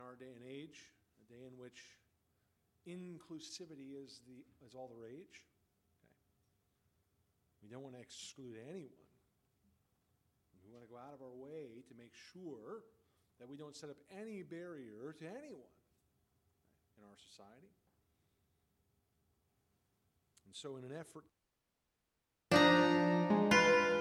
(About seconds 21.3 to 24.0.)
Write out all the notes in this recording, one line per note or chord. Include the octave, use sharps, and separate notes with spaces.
F3 D4 D#4 A#5
G#3
F4 B4